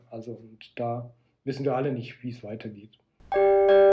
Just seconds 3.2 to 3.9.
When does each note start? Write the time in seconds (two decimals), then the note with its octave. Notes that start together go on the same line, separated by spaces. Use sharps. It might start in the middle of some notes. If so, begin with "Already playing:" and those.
3.32 G4 D5 G5
3.68 G4 D5 G5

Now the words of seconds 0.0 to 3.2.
Also und da wissen wir alle nicht, wie es weitergeht.